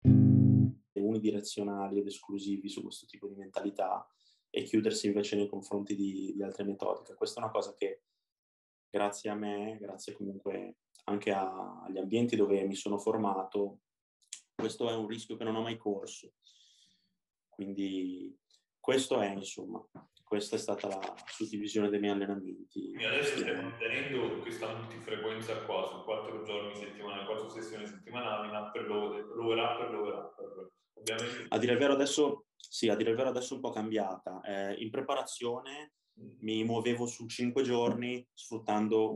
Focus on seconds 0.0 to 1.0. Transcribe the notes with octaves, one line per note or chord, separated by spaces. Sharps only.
G#2 C3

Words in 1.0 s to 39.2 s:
unidirezionali ed esclusivi su questo tipo di mentalità e chiudersi invece nei confronti di, di altre metodiche. Questa è una cosa che grazie a me, grazie comunque anche a, agli ambienti dove mi sono formato, questo è un rischio che non ho mai corso. Quindi questo è, insomma, questa è stata la suddivisione dei miei allenamenti. E adesso stai mantenendo questa multifrequenza qua su quattro giorni settimanali, quattro sessioni settimanali, in upper lower, lower upper, lower upper. Ovviamente... A dire il vero adesso, sì, a dire il vero adesso è un po' cambiata. Eh, in preparazione mm. mi muovevo su cinque giorni sfruttando